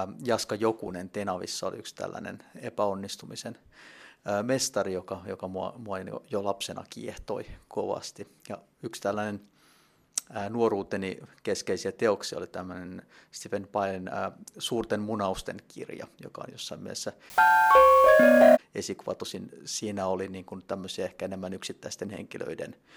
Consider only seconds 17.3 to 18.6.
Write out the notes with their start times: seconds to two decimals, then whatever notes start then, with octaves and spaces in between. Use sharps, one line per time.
17.38 F#5 A5 F6 G6
17.71 C5 C#6
18.04 C#5 D#5 G#6
18.19 B3 D5
18.41 C#5 D#5 E5 F#5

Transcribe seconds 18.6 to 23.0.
esikuva. Tosin siinä oli niin kuin tämmöisiä ehkä enemmän yksittäisten henkilöiden